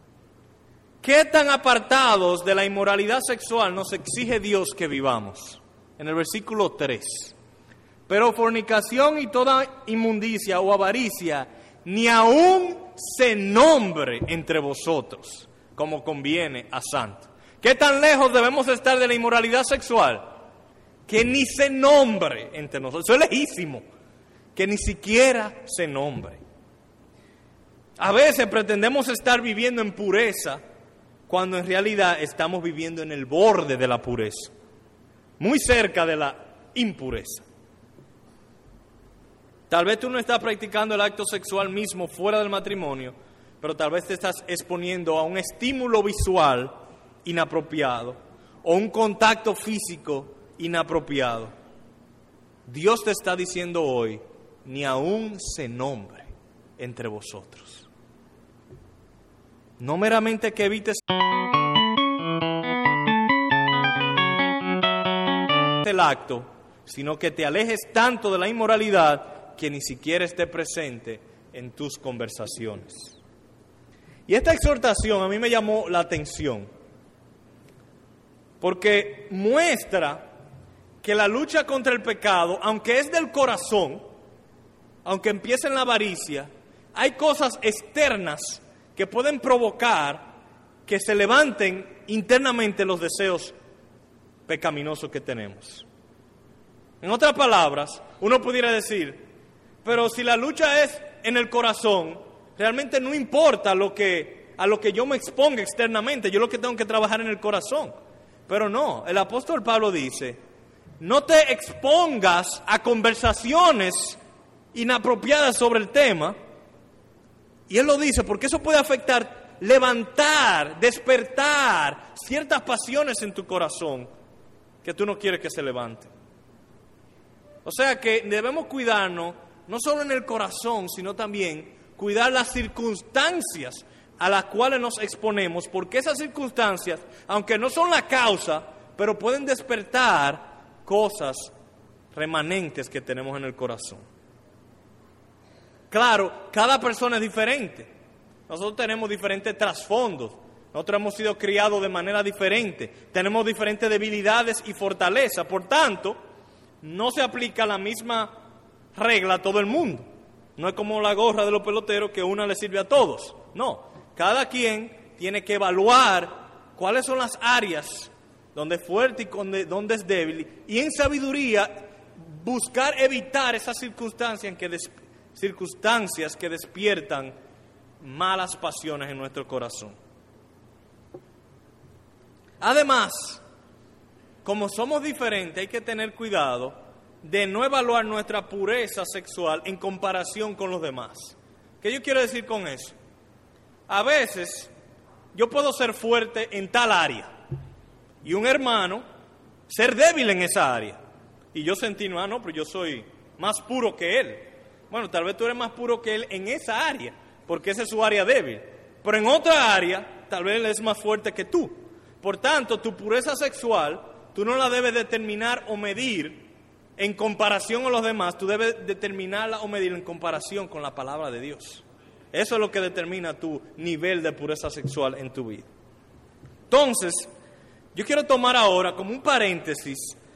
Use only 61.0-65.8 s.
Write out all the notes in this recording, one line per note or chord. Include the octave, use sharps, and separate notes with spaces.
F#3
B5
B3
D3 C#6
A3 B5
C#4 C#6
E3
E3
B3
D3 B5
A3 A5
C#4 B5
C#3 A5
B3 B5
G5
C#3 B4
F#3 C#5
C#4
F#3
F#3 E5
F#3
C#4
D3 D5